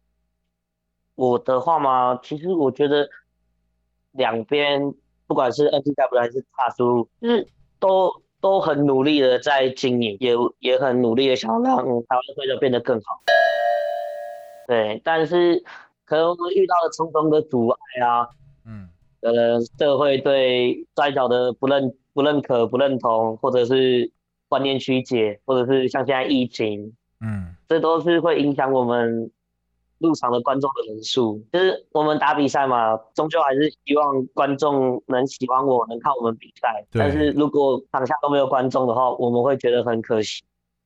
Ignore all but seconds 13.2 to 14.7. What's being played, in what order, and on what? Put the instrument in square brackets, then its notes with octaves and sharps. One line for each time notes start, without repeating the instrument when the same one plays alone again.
[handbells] D5 E5 F5 G#6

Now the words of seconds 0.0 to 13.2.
我的话嘛，其实我觉得两边 不管是 NTW 还是大叔，就是 都都很努力的在经营，也也很努力的想要让台湾摔跤变得更好。